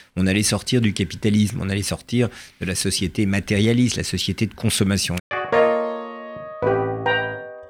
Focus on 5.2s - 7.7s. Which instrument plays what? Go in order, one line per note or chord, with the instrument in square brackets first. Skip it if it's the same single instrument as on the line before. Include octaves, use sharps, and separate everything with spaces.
[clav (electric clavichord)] F#4 G#4 D5
[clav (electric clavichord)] A#3 F4 A4 [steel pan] A#4 [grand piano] C#5 D#5
[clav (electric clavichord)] A1 [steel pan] G4 B4
[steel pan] B4 G5 A#5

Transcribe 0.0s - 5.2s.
on allait sortir du capitalisme, on allait sortir de la société matérialiste, la société de consommation.